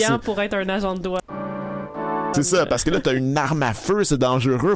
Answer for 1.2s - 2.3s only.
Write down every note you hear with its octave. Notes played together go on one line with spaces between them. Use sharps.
D2 C#3 E3 G3 D4
D3
D3 E3 A3 C#4 F#4 A4
D3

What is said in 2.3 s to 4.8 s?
C'est ça, parce que là, t'as une arme à feu, c'est dangereux.